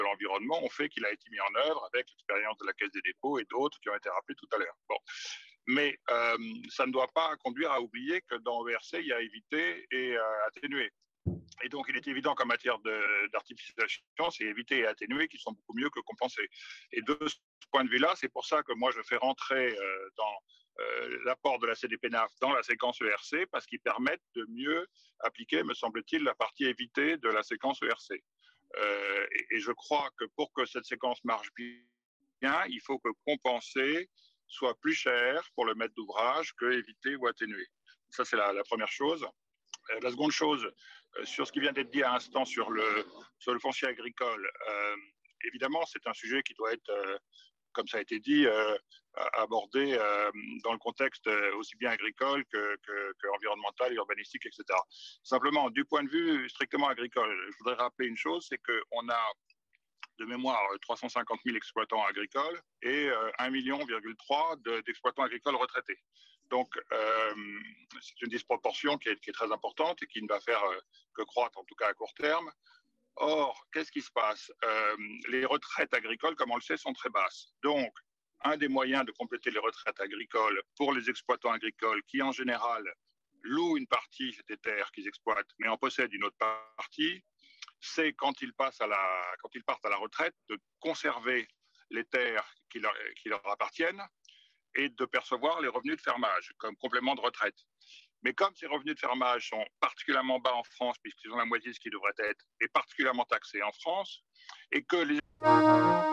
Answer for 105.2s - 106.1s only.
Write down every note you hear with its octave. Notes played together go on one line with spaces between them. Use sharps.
A#2 D#4
A#2
F3